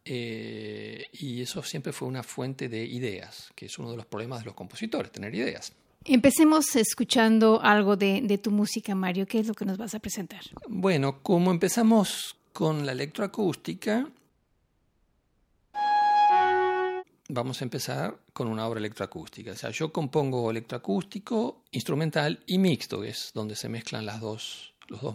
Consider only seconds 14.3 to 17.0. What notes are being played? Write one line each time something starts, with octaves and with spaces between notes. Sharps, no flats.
G#5
F#4